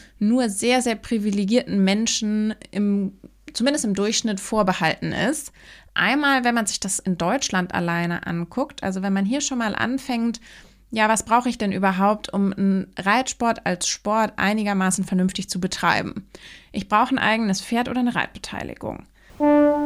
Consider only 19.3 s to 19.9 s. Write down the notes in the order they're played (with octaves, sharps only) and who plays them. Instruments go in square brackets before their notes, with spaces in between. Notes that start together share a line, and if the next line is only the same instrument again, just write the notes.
[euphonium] D4